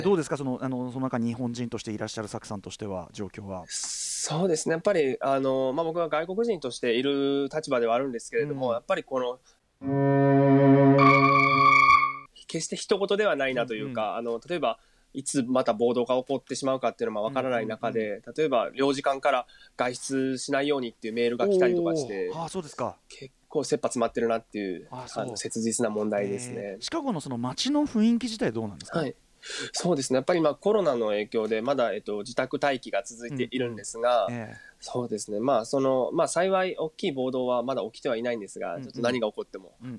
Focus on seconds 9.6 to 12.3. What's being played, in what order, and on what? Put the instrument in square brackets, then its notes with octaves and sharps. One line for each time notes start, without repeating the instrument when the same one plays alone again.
[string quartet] C#3
[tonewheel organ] C#6 D6